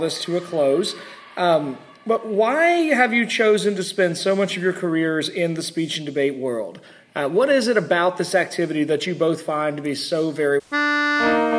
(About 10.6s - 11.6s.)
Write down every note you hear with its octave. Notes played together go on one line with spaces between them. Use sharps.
D4
A#3 D#4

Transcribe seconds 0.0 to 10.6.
this to a close. Um, but why have you chosen to spend so much of your careers in the speech and debate world? Uh, what is it about this activity that you both find to be so very